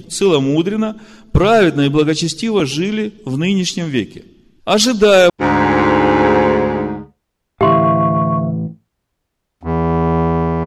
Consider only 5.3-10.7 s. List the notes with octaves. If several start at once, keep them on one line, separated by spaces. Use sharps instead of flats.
D2 G#2
D2 A2 E3 G4 E5 F5 C6 C#6
E2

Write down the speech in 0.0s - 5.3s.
целомудренно, праведно и благочестиво жили в нынешнем веке, ожидая